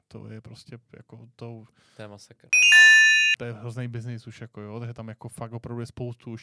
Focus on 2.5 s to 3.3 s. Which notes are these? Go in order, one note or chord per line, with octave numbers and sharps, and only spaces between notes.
D#7
F7
A6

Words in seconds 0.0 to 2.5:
To je prostě jako to... To je masakr.